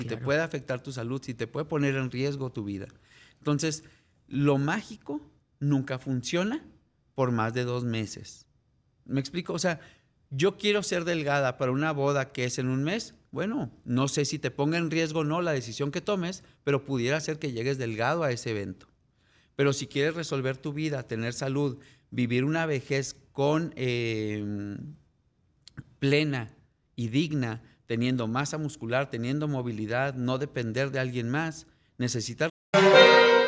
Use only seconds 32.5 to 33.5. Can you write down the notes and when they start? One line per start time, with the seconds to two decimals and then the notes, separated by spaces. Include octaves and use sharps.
32.74 F#3
32.93 B3 A#4 C5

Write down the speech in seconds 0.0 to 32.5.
te puede afectar tu salud, si te puede poner en riesgo tu vida. Entonces, lo mágico nunca funciona por más de dos meses. ¿Me explico? O sea, yo quiero ser delgada para una boda que es en un mes, bueno, no sé si te ponga en riesgo o no la decisión que tomes, pero pudiera ser que llegues delgado a ese evento. Pero si quieres resolver tu vida, tener salud, vivir una vejez con em, plena y digna, teniendo masa muscular, teniendo movilidad, no depender de alguien más, necesitas